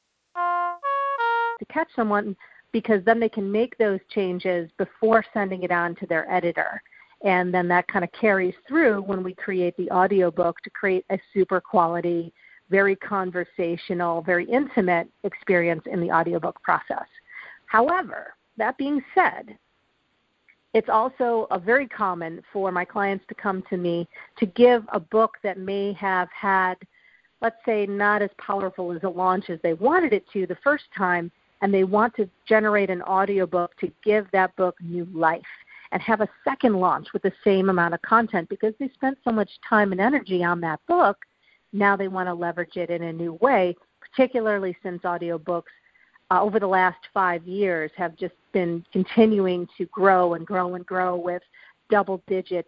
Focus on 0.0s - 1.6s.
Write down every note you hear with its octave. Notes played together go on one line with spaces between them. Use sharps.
F4
C#5
A#4